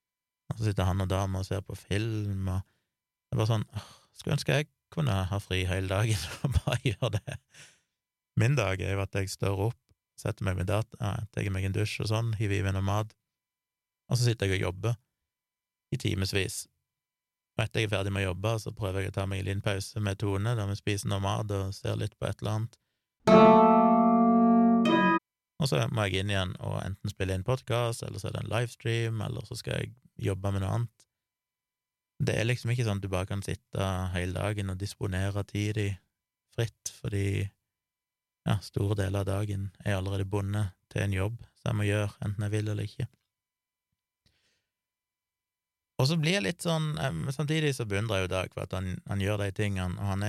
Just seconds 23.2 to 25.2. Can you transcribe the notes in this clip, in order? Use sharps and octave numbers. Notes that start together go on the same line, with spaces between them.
F#3 A3 A#3
E4 D#5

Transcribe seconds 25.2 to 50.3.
Og så må jeg inn igjen og enten spille inn podkast, eller så er det en livestream, eller så skal jeg jobbe med noe annet. Det er liksom ikke sånn at du bare kan sitte hele dagen og disponere tida di fritt, fordi ja, store deler av dagen er jeg allerede bundet til en jobb som jeg må gjøre, enten jeg vil eller ikke. Og så blir jeg litt sånn Samtidig så beundrer jeg jo Dag for at han, han gjør de tingene, og han,